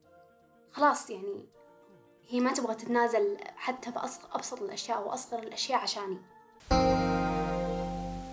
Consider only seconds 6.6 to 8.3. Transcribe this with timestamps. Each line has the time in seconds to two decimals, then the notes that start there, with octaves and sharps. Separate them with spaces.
6.71 G1 D#3 F3 C4 A#4 C5 F5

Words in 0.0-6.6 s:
خلاص يعني هي ما تبغى تتنازل حتى في أبسط الأشياء وأصغر الأشياء عشاني.